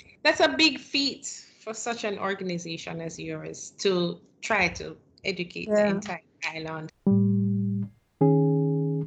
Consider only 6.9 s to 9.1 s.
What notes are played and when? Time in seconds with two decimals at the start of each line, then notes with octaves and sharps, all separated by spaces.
7.07 A2 G3
8.21 D#3 C#4 G#4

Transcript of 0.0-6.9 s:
That's a big feat for such an organization as yours to try to educate the entire island.